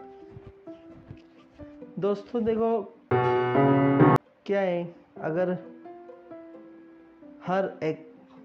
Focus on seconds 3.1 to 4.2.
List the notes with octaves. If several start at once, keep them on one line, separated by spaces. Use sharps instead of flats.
B2
C#3
B2 D#3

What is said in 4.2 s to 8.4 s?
کیا ہے۔ اگر ہر ایک،